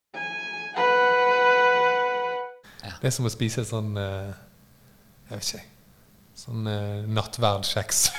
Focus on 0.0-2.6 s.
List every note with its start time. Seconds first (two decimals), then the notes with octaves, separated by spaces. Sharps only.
0.15 G#5
0.76 B4 F#5